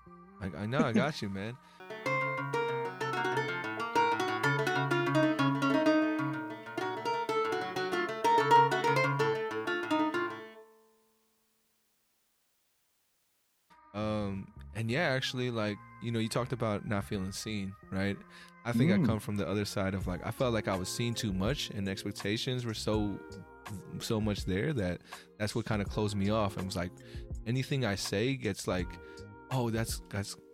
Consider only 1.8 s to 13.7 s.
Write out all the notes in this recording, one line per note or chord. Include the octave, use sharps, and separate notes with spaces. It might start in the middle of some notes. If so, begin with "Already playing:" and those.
Already playing: F#3
A3
C#3 C5
C#3
C#3
A#3 A#4
C3
F#3
C3 A4
F#4
A#3
F#4
C3 A4
F3
A2
A#3
A2 A#4
A2
F#4
A2
C#3 A4
A3
F#4
C#3
C#3 F4
C#3
D#4
A3
C#3 C#4
A3
C#4
A3 D#4
A3 D#4
A3
C#3
A#2
A3
A#2
F4
A#2 F#4
A3
A#4
A3
A3 A4
A2
F#4
F#3
F#3 F#4
A3 F4
A3
A3 A#4
C#3 A4
C#3 A#4
A3 F#4
A#4
C#3
C5
C#3
A2 A4
A3
A2
A3 F4
A2
D#4
A3
A2 F4
A3